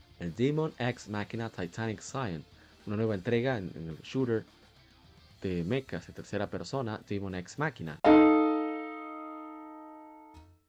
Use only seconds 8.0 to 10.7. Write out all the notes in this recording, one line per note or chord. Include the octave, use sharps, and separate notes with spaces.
D#4 A4 D#5 F5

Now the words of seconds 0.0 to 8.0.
el Demon X Machina Titanic Scion, una nueva entrega en, el shooter de mechas de tercera persona, Demon X Machina.